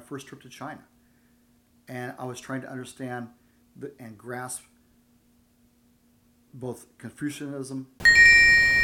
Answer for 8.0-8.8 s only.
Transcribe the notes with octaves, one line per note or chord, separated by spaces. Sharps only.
A#6
D7
D7